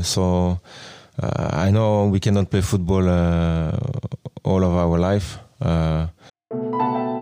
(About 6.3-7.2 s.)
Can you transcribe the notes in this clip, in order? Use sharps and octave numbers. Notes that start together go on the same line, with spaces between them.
B2 A3
B5
B2 A3 F#5 A5
E5 G5